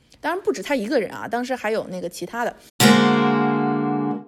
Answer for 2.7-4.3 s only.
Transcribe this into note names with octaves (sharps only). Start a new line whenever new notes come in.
D3 G#3 A#3 F#4 C5